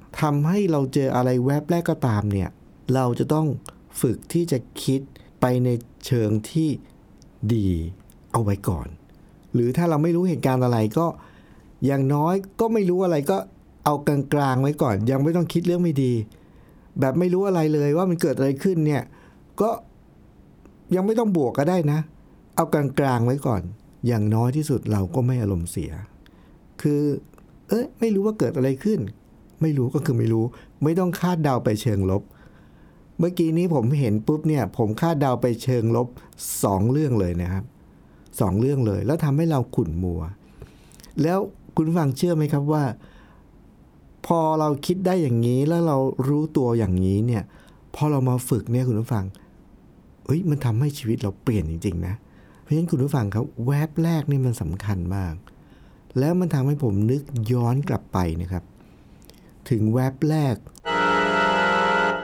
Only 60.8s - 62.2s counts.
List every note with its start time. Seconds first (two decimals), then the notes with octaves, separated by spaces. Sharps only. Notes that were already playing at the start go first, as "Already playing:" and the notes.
60.86 G2 F3 G#4 A#4 E5 F#6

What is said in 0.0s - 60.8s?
ทำให้เราเจออะไรแวบแรกก็ตามเนี่ยเราจะต้องฝึกที่จะคิดไปในเชิงที่ดีเอาไว้ก่อนหรือถ้าเราไม่รู้เหตุการณ์อะไรก็อย่างน้อยก็ไม่รู้อะไรก็เอากลางๆไว้ก่อน ยังไม่ต้องคิดเรื่องไม่ดีแบบไม่รู้อะไรเลยว่ามันเกิดอะไรขึ้นเนี่ยก็ยังไม่ต้องบวกก็ได้นะเอากลางๆไว้ก่อนอย่างน้อยที่สุดเราก็ไม่อารมณ์เสียคือเอ้ยไม่รู้ว่าเกิดอะไรขึ้นไม่รู้ก็คือไม่รู้ไม่ต้องคาดเดาไปเชิงลบเมื่อกี้นี้ผมเห็นปุ๊บเนี่ย ผมคาดเดาไปเชิงลบสองเรื่องเลยนะครับสองเรื่องเลย แล้วทำให้เราขุ่นมัวแล้วคุณฟังเชื่อไหมครับว่าพอเราคิดได้อย่างนี้แล้วเรารู้ตัวอย่างนี้เนี่ยพอเรามาฝึกเนี่ยคุณผู้ฟังเฮ้ยมันทำให้ชีวิตเราเปลี่ยนจริง ๆ นะเพราะฉะนั้นคุณผู้ฟังครับแวบแรกนี่มันสำคัญมากแล้วมันทำให้ผมนึกย้อนกลับไปนะครับถึงแวบแรก